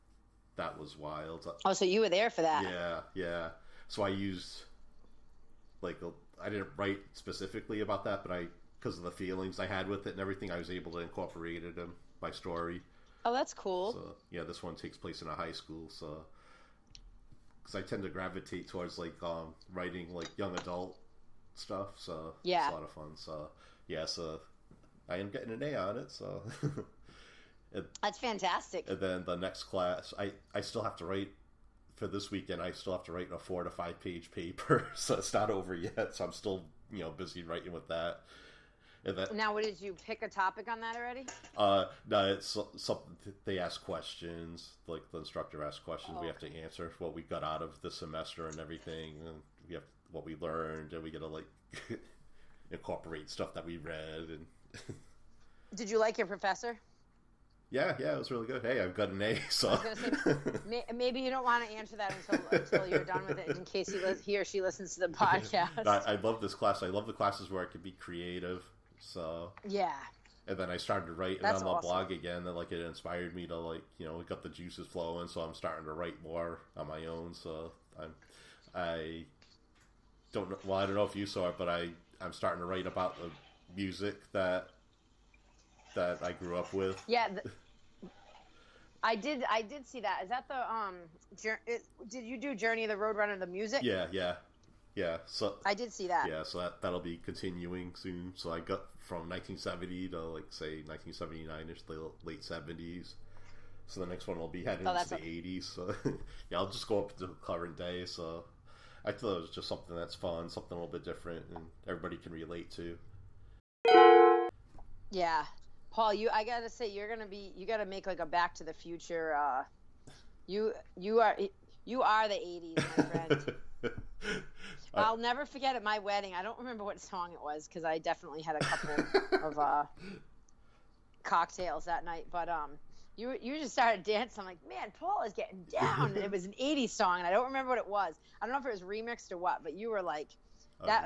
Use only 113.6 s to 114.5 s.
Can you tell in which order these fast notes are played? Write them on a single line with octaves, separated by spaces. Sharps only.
A#4 F#5 A4 F4 G#5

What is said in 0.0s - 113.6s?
that was wild. Oh, so you were there for that? Yeah, yeah. So I used like a I didn't write specifically about that, but I because of the feelings I had with it and everything, I was able to incorporate it in my story. Oh, that's cool. So yeah, this one takes place in a high school, so because I tend to gravitate towards like um, writing like young adult stuff. So Yeah. it's a lot of fun. So yeah, so I am getting an A on it. So That's fantastic. and then the next class, I I still have to write for this weekend. I still have to write a four to five page paper, so it's not over yet. So I'm still you know busy writing with that. And then Now, what did you pick a topic on that already? uh, no, it's so- something they ask questions. Like the instructor asks questions, Oh, we have to answer what we got out of the semester and everything, and we have what we learned, and we got to like incorporate stuff that we read. And Did you like your professor? Yeah, yeah, it was really good. Hey, I've got an A, so I was gonna say, may, maybe you don't want to answer that until until you're done with it, in case he, he or she listens to the podcast. I, I love this class. I love the classes where I could be creative. So yeah, and then I started to write That's on my awesome. blog again. that like it inspired me to like you know got the juices flowing. So I'm starting to write more on my own. So I'm I don't know. Well, I don't know if you saw it, but I I'm starting to write about the music that that I grew up with. yeah. The, I did. I did see that. Is that the um? Did you do Journey of the Roadrunner the music? Yeah, yeah, yeah. So I did see that. yeah, so that that'll be continuing soon. So I got from 1970 to like say 1979ish, the late 70s. So the next one will be heading Oh, into the 80s. So yeah, I'll just go up to current day. So I thought it was just something that's fun, something a little bit different, and everybody can relate to.